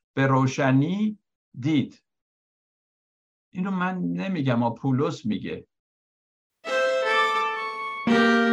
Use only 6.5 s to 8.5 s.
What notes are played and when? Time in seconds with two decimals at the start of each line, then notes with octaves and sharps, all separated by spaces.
6.65 C5 E5
7.04 A4 D6
7.55 C#6
8.07 A#3 G4 A#4